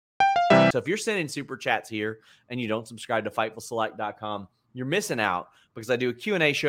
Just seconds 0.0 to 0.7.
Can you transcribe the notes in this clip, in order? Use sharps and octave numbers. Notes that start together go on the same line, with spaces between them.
G5
F5
C3 E3 G3 E5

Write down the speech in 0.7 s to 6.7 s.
So if you're sending super chats here and you don't subscribe to FightfulSelect.com, you're missing out because I do a Q&A show